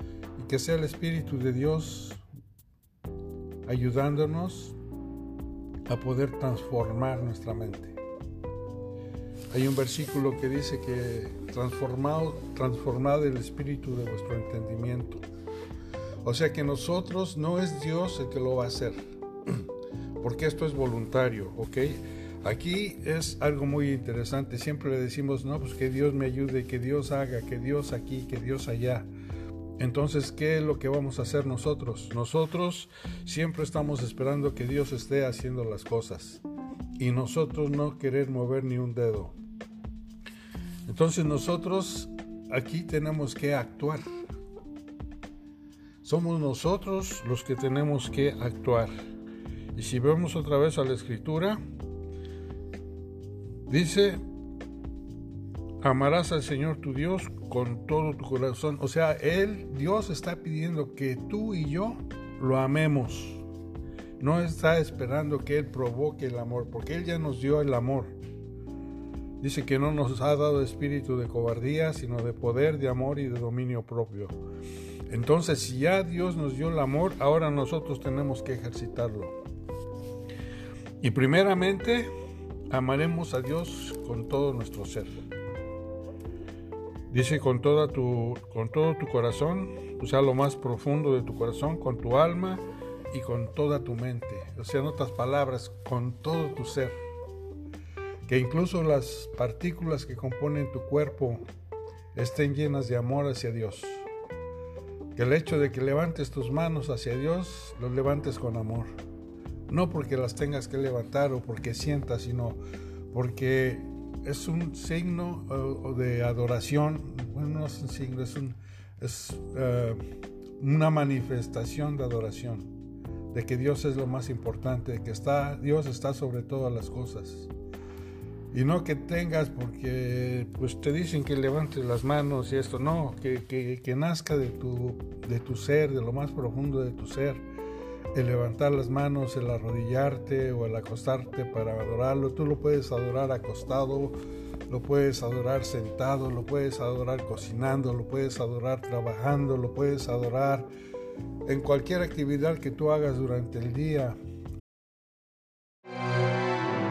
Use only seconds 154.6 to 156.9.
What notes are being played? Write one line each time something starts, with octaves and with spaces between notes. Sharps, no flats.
B2 F#3 C5 G5 C7 D7
E4 F#4 A5 B5
A2 C3 E3 G3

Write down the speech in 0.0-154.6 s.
y que sea el Espíritu de Dios ayudándonos a poder transformar nuestra mente. Hay un versículo que dice que transformado, transformado el espíritu de vuestro entendimiento. O sea que nosotros no es Dios el que lo va a hacer, porque esto es voluntario, ¿ok? Aquí es algo muy interesante. Siempre le decimos, no, pues que Dios me ayude, que Dios haga, que Dios aquí, que Dios allá. Entonces, ¿qué es lo que vamos a hacer nosotros? Nosotros siempre estamos esperando que Dios esté haciendo las cosas y nosotros no querer mover ni un dedo. Entonces nosotros aquí tenemos que actuar. Somos nosotros los que tenemos que actuar. Y si vemos otra vez a la escritura, Dice, amarás al Señor tu Dios con todo tu corazón. O sea, Él, Dios está pidiendo que tú y yo lo amemos. No está esperando que Él provoque el amor, porque Él ya nos dio el amor. Dice que no nos ha dado espíritu de cobardía, sino de poder, de amor y de dominio propio. Entonces, si ya Dios nos dio el amor, ahora nosotros tenemos que ejercitarlo. Y primeramente, amaremos a Dios con todo nuestro ser. Dice con, toda tu, con todo tu corazón, o sea, lo más profundo de tu corazón, con tu alma y con toda tu mente. O sea, en otras palabras, con todo tu ser. Que incluso las partículas que componen tu cuerpo estén llenas de amor hacia Dios. Que el hecho de que levantes tus manos hacia Dios, los levantes con amor no porque las tengas que levantar o porque sientas, sino porque es un signo de adoración, bueno, no es un signo, es, un, es eh, una manifestación de adoración, de que Dios es lo más importante, de que está, Dios está sobre todas las cosas. Y no que tengas porque pues te dicen que levantes las manos y esto, no, que, que, que nazca de tu, de tu ser, de lo más profundo de tu ser el levantar las manos, el arrodillarte o el acostarte para adorarlo. Tú lo puedes adorar acostado, lo puedes adorar sentado, lo puedes adorar cocinando, lo puedes adorar trabajando, lo puedes adorar en cualquier actividad que tú hagas durante el día.